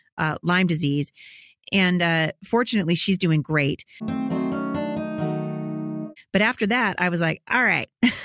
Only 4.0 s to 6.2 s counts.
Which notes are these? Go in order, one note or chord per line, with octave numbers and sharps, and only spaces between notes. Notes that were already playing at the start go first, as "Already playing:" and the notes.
Already playing: D#3 F#3 A3
C4
D#3 F#3 A3 C4
C#4
D4
D#4
D#3 F#3 A3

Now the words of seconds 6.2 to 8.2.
But after that, I was like, all right, I'm